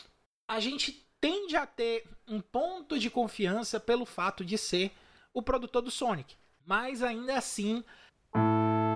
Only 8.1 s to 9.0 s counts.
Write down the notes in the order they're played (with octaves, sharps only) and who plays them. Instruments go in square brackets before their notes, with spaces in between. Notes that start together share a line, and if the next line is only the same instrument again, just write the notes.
[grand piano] A2 [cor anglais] A4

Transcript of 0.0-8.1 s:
A gente tende a ter um ponto de confiança pelo fato de ser o produtor do Sonic. Mas ainda assim,